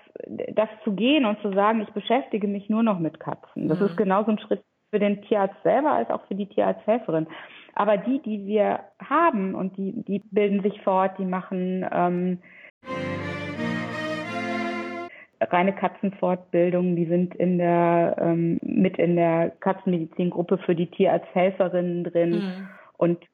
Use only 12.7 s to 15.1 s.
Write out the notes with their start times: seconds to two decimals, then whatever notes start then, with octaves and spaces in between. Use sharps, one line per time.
12.86 G2 D3 F3 C4 C5
13.22 D4 D5
13.57 A#2 F3 A#3 D#4 D#5
13.91 D#4 D#5
14.26 A2 A3 C4 F4 F5